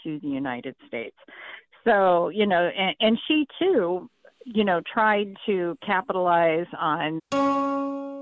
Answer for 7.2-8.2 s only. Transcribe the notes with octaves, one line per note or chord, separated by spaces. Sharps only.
C#4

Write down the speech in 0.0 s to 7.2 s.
to the United States. So, you know, and, and she too, you know, tried to capitalize on